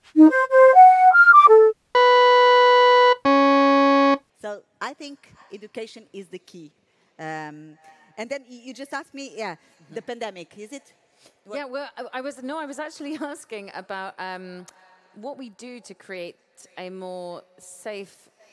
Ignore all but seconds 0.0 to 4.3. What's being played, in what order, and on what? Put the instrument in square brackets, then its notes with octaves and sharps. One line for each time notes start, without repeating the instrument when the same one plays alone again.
[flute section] D#4
C5
C5
F#5
F6
D6
A4
[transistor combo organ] B4
C#4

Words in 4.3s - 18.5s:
So I think education is the key. Um, and then you just asked me, yeah, the pandemic, is it? What? Yeah, well, I, was, no, I was actually asking about um, what we do to create a more safe